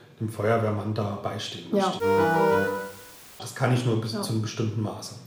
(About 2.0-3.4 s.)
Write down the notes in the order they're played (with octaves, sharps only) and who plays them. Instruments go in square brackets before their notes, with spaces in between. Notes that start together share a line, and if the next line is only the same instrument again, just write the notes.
[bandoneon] G2 A#4
E3 B4
G3 A#4
G2 B4